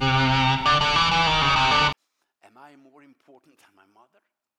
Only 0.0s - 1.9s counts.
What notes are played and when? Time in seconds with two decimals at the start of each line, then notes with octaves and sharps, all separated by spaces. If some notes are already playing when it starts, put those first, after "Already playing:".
Already playing: C3
0.66 D3
0.81 D3
0.96 E3
1.11 E3
1.27 D#3
1.42 C#3
1.56 C3
1.71 D3